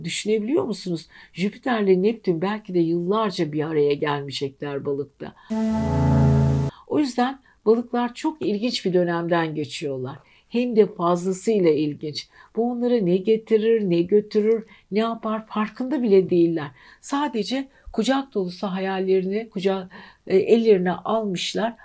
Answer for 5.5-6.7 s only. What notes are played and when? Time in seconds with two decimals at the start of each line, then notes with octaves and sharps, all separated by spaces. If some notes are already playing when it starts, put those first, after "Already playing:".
Already playing: A3
5.69 E2 C#3